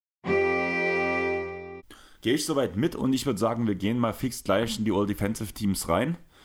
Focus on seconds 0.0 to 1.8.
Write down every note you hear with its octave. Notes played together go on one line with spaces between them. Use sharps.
F2 G4